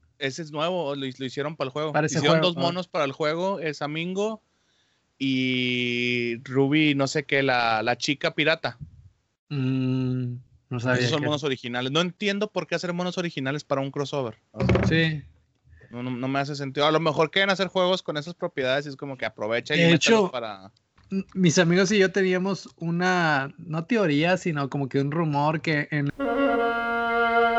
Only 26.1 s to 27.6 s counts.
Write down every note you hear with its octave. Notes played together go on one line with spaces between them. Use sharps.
C#4
A#3
C#4
A#3
A#3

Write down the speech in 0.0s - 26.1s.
ese es nuevo, lo, lo hicieron para el juego. Para hicieron juego, dos ah. monos para el juego, es Amingo y Ruby, no sé qué, la, la chica pirata. Mm, no sabía. Esos son que- monos originales. No entiendo por qué hacer monos originales para un crossover. O sea, Sí. No, no- no me hace sentido. A lo mejor quieren hacer juegos con esas propiedades y es como que aprovecha y De hecho, para. Mis amigos y yo teníamos una, no teoría, sino como que un rumor que en